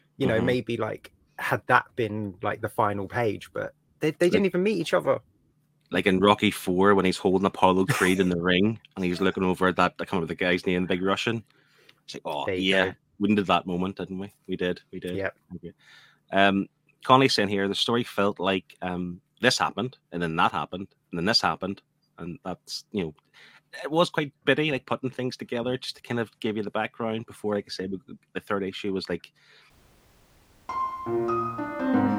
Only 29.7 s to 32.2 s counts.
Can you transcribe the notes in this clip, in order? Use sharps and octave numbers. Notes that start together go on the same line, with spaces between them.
C6
A#2
D#6
D4
C4
G#2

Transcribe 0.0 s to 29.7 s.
you know Mhm. maybe like had that been like the final page, but they they didn't even meet each other. Like in Rocky Four when he's holding Apollo Creed in the ring and he's looking over at that I can't remember the guy's name, the big Russian. It's like, oh yeah, go. we did that moment, didn't we? We did, we did. Yeah. Okay. Um, Connie's saying here the story felt like um this happened and then that happened and then this happened and that's you know it was quite bitty like putting things together just to kind of give you the background before like I we- the third issue was like